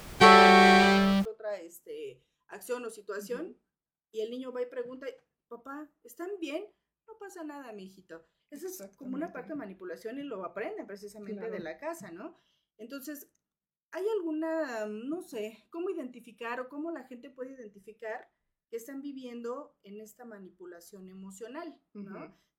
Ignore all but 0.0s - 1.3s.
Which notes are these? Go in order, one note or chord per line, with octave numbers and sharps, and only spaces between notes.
G3 F#4 G4 A4 C#5 D5 E5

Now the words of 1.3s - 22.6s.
otra este, acción o situación, y el niño va y pregunta, papá, ¿están bien? No pasa nada, mi hijito. Eso es como una parte de manipulación y lo aprenden precisamente de la casa, ¿no? Entonces, ¿hay alguna, no sé, cómo identificar o cómo la gente puede identificar que están viviendo en esta manipulación emocional, ¿no?